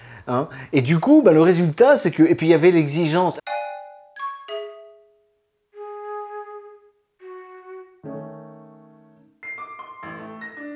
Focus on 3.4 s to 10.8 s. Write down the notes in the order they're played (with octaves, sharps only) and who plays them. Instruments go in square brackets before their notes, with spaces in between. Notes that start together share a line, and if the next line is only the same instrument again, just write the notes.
[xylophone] D5 F5 G5 G#5 F#6
C#6 G#6
G#4 E5
[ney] G#4
F#4
[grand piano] D#3 A3 C#4
[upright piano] C7
D6
C6
A1
A3
A#6
D4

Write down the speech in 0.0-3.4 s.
Hein. et du coup, bah, le résultat, c'est que et puis il y avait l'exigence.